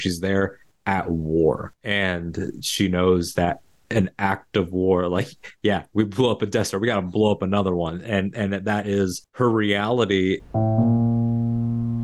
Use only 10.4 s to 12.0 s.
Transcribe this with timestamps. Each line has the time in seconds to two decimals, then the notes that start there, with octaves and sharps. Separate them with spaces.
10.54 A2
10.78 A#2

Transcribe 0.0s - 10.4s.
She's there at war, and she knows that an act of war. Like yeah we blew up a desert. we got to blow up another one. And and that is her reality.